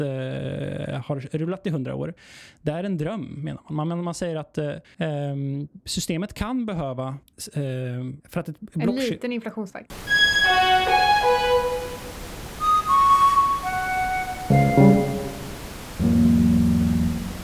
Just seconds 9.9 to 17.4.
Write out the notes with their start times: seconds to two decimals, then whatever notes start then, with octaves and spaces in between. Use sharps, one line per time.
10.11 G#6
10.48 F#4
10.90 G#5
11.26 B4
12.61 D#6
12.88 C#6
13.63 F#5
14.50 C#2 F5
14.77 C#3 G3
15.99 E2 G#2 F#3 A#3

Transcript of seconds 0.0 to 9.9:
eh, har rullat i 100 år. Det är en dröm, menar man. Man, man säger att eh, ehm, systemet kan behöva... eh, för att ett en liten inflationstakt?